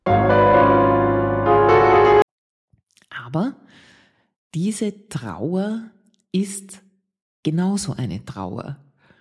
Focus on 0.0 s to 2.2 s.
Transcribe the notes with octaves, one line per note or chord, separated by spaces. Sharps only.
G#1 G#2 F#3 C#5 F5
B4 D5
C#4 F4
F4 G#4
F#4 A4
F4 G#4
G#4